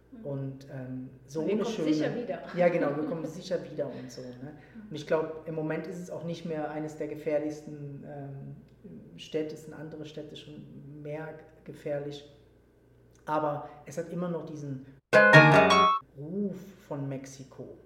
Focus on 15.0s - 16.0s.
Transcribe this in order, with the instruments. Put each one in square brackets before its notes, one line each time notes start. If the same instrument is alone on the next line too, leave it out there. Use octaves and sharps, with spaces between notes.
[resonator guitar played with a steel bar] G#3 B4 C5
[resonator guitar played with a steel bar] D3 D#3 A#3 [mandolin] A#4 G#5 A#5
[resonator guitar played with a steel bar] F#2 G3 G#3
[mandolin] C#6 E6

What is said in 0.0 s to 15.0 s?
und ähm, so wir eine kommen schöne, sicher wieder. Ja, genau, wir kommen sicher wieder und so. Ne? Und ich glaube, im Moment ist es auch nicht mehr eines der gefährlichsten ähm, Städte, es sind andere Städte schon mehr gefährlich. Aber es hat immer noch diesen